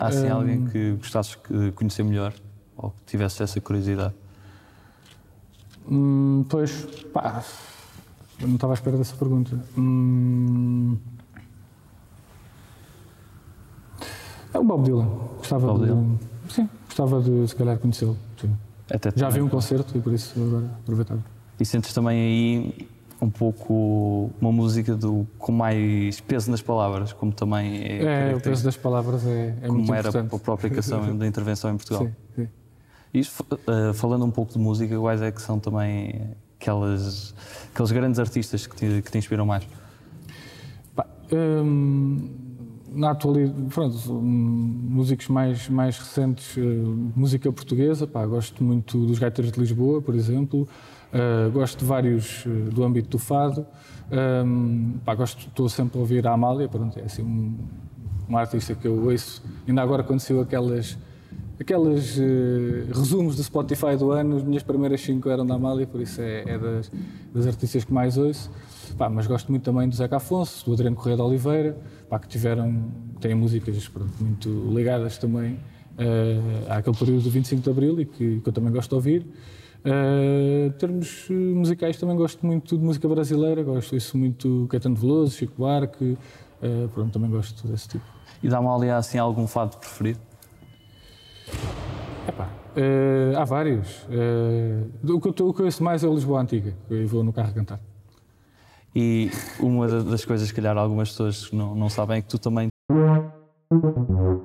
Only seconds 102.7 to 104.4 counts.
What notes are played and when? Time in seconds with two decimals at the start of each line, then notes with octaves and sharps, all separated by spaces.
102.89 C#3
102.93 D#3
103.71 E3
103.83 D#3
103.96 B2
104.09 F#2